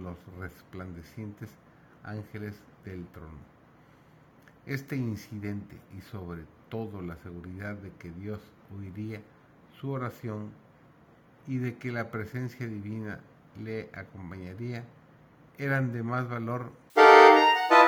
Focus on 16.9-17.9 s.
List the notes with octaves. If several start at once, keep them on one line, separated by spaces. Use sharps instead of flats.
D#4 G4 A4 A#4 F5 F#5
A#5
F#5
E4 F4 B4 D#5 A5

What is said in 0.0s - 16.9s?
los resplandecientes ángeles del trono. Este incidente y sobre todo la seguridad de que Dios oiría su oración y de que la presencia divina le acompañaría eran de más valor